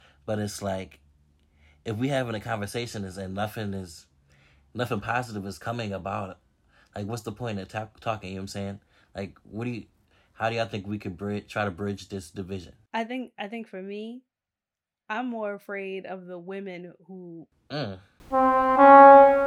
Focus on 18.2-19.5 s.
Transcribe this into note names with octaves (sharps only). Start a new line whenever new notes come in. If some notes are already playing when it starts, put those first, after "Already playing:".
C4
C#4